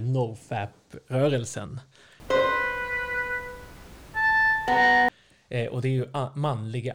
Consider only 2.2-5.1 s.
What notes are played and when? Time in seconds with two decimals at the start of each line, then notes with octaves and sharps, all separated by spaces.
2.30 B4 C5
4.16 A5
4.68 B3 A#5